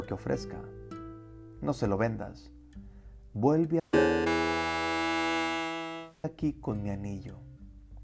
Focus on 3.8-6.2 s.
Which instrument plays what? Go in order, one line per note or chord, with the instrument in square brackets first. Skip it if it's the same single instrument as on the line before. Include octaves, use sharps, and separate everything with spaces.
[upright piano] E2 [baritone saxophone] D3 [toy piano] G#4 C5 C#5
[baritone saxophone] E3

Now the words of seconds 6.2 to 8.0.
aquí con mi anillo.